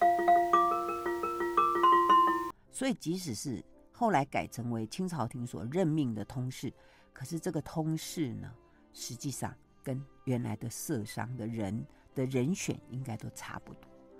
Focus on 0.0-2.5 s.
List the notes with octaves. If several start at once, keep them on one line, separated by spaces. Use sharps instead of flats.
F4 F5
F4
F5
F4
F4 D6
A#4
A#4
F4
A#4
F4
A#4 D6
F4
C6
F4
E4 C6
E4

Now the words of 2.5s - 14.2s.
所以，即使是后来改成为清朝廷所任命的通事，可是这个通事呢，实际上跟原来的社商的人的人选应该都差不多。